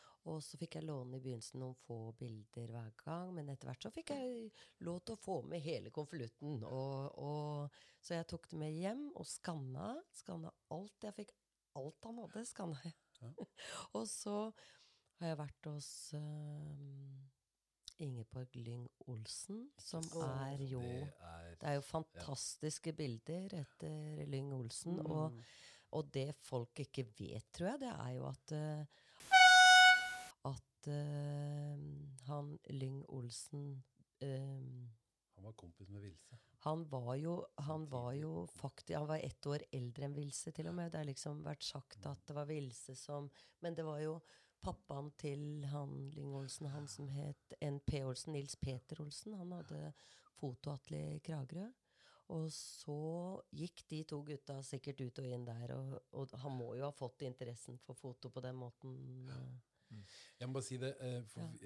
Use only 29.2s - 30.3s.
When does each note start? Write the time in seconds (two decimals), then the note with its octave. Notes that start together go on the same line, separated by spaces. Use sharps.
29.34 F#5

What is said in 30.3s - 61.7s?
at uh, han Lyng Olsen um, Han var kompis med Vilse. han var jo, han var jo faktisk Han var ett år eldre enn Vilse, til og med. Det har liksom vært sagt at det var Vilse som Men det var jo pappaen til han Lyng Olsen, han som het NP Olsen, Nils Peter Olsen. Han hadde fotoatelier i Kragerø. Og så gikk de to gutta sikkert ut og inn der, og, og han må jo ha fått interessen for foto på den måten. eh. Jeg må bare si det, eh, for Ja.